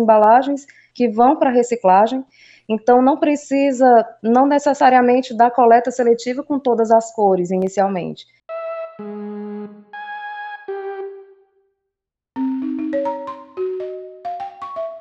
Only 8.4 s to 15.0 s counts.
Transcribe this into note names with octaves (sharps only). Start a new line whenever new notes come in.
E5
G#3
G#5
G4
C4
D#4
D#4
C#5
A#5
C6
F#4
D#5
F5
G5
C#6
E5